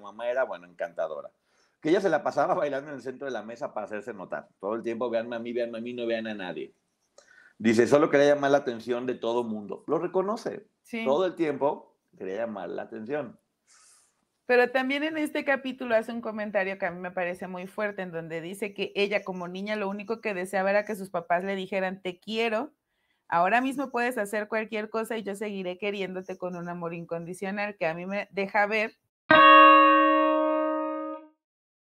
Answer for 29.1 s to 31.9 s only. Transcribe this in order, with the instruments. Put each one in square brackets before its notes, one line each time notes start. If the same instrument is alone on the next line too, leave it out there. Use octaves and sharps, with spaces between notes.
[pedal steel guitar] D#4 C#5